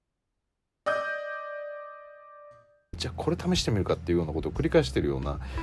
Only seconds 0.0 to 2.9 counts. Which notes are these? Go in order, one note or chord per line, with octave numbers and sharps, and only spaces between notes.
D5 D#5 D#6 G6